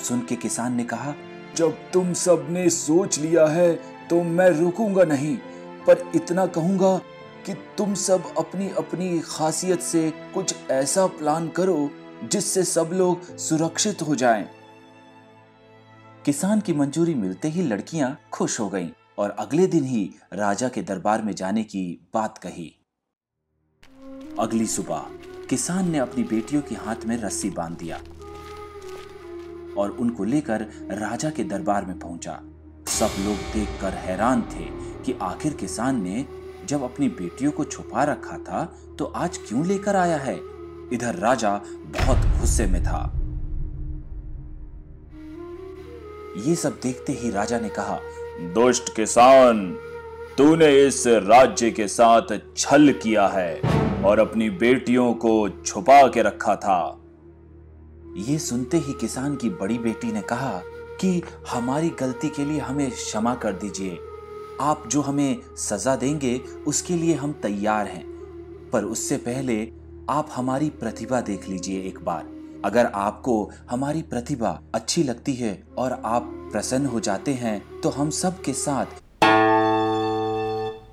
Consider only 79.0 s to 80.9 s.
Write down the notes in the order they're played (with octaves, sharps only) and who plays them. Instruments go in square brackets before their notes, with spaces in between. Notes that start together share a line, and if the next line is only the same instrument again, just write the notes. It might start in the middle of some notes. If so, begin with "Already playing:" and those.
[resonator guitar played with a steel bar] A2 A5